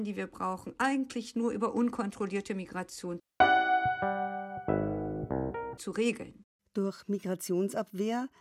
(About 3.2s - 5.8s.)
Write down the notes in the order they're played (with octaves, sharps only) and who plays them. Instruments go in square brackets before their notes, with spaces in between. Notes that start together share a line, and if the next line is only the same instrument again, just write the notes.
[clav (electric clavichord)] E4 G4 D5 [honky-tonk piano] F#5
[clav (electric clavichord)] G3
G#1 B4 E5
C2
A#4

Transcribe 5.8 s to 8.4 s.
zu regeln. Durch Migrationsabwehr,